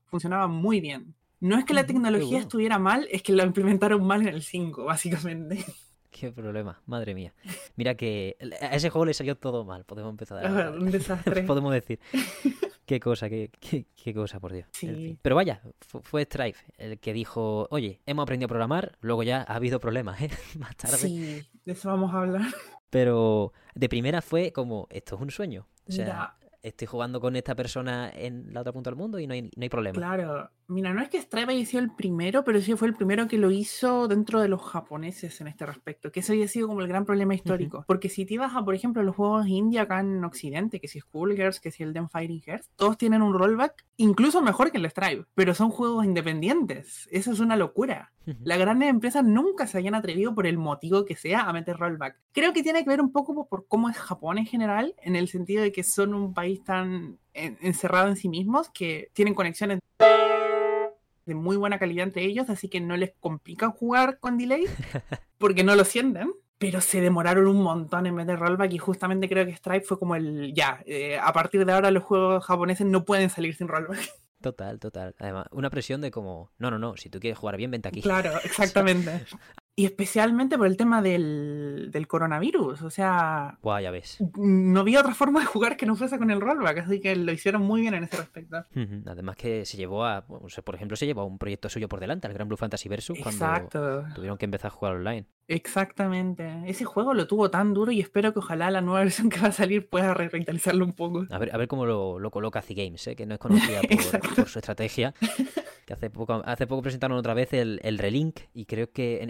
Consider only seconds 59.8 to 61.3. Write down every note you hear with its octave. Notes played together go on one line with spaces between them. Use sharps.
A3 G#4 E5